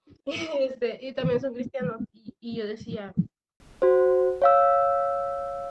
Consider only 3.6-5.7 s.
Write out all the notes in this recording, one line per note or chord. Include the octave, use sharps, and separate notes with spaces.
F#4 C5
C#5 F5 E6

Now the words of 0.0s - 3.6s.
este, y también son cristianos. Y, y yo decía,